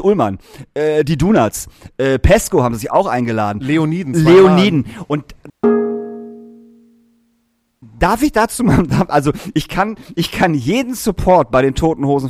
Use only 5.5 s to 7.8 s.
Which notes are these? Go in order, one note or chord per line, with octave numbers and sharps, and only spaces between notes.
A#3 G#4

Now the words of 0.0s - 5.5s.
Ullmann, äh, die Donuts, äh, Pesco haben sich auch eingeladen. Leoniden. Leoniden. Und